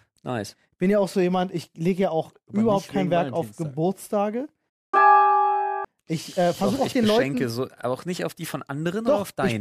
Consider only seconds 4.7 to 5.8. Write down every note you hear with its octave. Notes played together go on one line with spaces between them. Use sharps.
G4 E5 G#5 A5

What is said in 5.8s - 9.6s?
Ich äh, versuche auch ich den Leuten. so, aber auch nicht auf die von anderen, Doch, auf ich deinen.